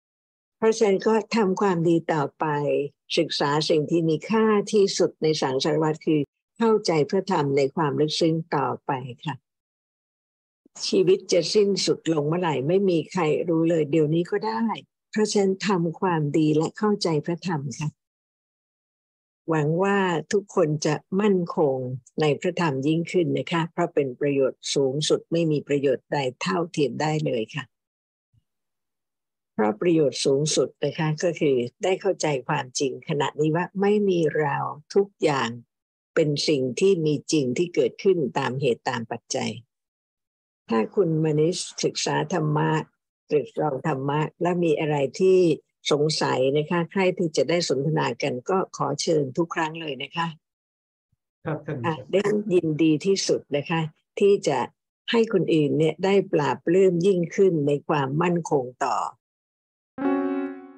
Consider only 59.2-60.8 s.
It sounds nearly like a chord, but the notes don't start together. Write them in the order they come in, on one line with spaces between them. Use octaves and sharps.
C4 C#4 F#4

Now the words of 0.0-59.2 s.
เพราะฉะนั้นก็ทำความดีต่อไปศึกษาสิ่งที่มีค่าที่สุดในสังสารวัตรคือเข้าใจเพื่อทำในความลึกซึ้งต่อไปค่ะชีวิตจะสิ้นสุดลงเมื่อไหร่ไม่มีใครรู้เลยเดี๋ยวนี้ก็ได้เพราะฉะนั้นทำความดีและเข้าใจพระธรรมค่ะหวังว่าทุกคนจะมั่นคงในพระธรรมยิ่งขึ้นนะคะ เพราะเป็นประโยชน์สูงสุดไม่มีประโยชน์ใดเท่าเทียมได้เลยค่ะเพราะประโยชน์สูงสุดนะคะก็คือได้เข้าใจความจริงขณะนี้ว่าไม่มีเราทุกอย่างเป็นสิ่งที่มีจริงที่เกิดขึ้นตามเหตุตามปัจจัยถ้าคุณมนิสศึกษาธรรมะหรือเราธรรมะ และมีอะไรที่สงสัยนะคะใครที่จะได้สนทนากันก็ขอเชิญทุกครั้งเลยนะคะครับท่านได้ยินดีที่สุดนะคะที่จะให้คนอื่นเนี่ยได้ปราบเริ่มยิ่งขึ้นในความมั่นคงต่อ